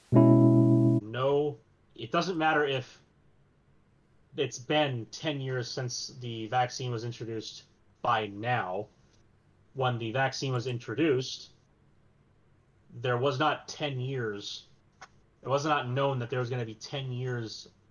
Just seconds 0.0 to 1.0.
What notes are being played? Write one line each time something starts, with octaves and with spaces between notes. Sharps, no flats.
B2 G#3 C#4 E4